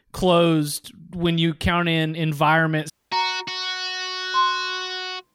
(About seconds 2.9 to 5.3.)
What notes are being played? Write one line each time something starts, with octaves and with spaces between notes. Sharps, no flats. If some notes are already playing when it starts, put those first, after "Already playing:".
F#4 A#5
F#4
C6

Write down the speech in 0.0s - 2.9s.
closed when you count in environment,